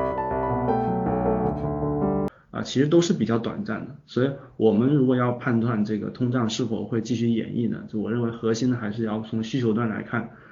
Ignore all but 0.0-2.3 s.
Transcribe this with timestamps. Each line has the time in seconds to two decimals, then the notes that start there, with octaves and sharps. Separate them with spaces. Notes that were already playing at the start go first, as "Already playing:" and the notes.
Already playing: C2 B5
0.11 C2
0.18 A5
0.30 C2
0.43 B5
0.49 B2
0.68 A3 G5
0.87 F#3
1.06 B1
1.26 A3
1.44 D2
1.63 D2
1.82 D3
2.01 G3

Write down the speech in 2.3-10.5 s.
啊，其实都是比较短暂的。所以我们如果要判断这个通胀是否会继续演绎呢，就我认为核心的还是要从需求端来看，